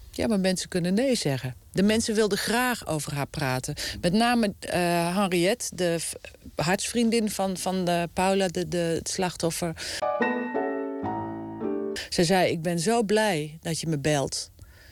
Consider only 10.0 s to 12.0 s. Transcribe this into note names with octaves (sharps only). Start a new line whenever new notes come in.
D5 D#5 F#5 G#5 D6
A3 B3 B4 A5 A#6 E7
C#4 G4 A4 E5 F#5
A1 F#5 A#5
A3 D4 G4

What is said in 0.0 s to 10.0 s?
Ja, maar mensen kunnen nee zeggen. De mensen wilden graag over haar praten. Met name uh, Henriette, de hartsvriendin van, van de Paula, de, de, het slachtoffer.